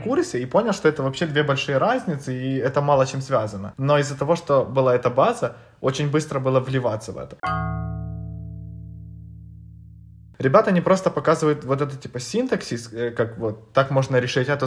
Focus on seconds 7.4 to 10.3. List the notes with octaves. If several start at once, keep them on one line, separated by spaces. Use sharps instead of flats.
D2 A2 E3 D#6